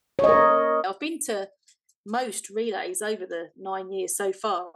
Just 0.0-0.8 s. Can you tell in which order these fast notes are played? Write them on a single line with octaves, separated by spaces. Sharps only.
C#5 D#5 A#4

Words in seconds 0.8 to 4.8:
I've been to most relays over the nine years so far.